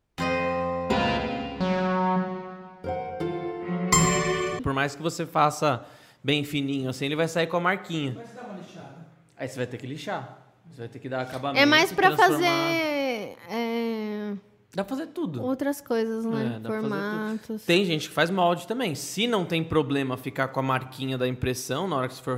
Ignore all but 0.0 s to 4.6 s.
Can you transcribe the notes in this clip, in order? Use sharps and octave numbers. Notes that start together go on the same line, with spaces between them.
F2 C5 D#5
C#2 A#3 F4 B4
F#3
A#4 C5 F#5
F4 A4
F3 F#3
F#4 D5 C6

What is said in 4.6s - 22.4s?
Por mais que você faça bem fininho assim, ele vai sair com a marquinha. Mas dá uma lixada. Aí você vai ter que lixar. Você vai ter que dar acabamento. É mais pra transformar- fazer é, Dá pra fazer tudo. outras coisas, né? É. Formatos. Tem gente que faz molde também. Se não tem problema ficar com a marquinha da impressão na hora que você for